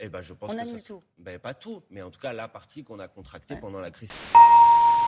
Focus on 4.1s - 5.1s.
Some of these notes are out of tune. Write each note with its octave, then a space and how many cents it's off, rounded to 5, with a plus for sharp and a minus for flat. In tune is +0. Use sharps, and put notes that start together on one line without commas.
A#5 +10